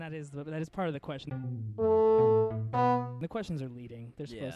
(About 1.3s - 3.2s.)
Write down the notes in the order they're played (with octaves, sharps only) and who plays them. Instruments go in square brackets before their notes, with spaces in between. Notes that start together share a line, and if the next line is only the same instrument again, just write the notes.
[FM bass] C3
B2
A2
G#2
[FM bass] F2 [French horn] A3
[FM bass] E2
F2
B2
A2
A2
[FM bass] B2 [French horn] B3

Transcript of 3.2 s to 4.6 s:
The questions are leading; they're supposed